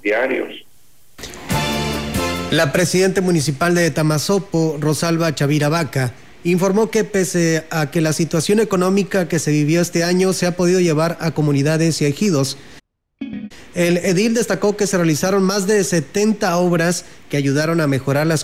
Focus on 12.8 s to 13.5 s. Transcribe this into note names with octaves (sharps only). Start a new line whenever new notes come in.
A3 C#4
G#3 B3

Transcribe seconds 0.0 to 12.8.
Diarios. La presidenta municipal de Tamazopo, Rosalba Chavira Vaca, informó que pese a que la situación económica que se vivió este año se ha podido llevar a comunidades y ejidos,